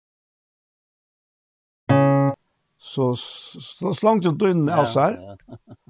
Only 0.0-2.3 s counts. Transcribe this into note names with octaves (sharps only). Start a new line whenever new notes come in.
C#3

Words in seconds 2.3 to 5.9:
så, så slangt ut døgnet av seg,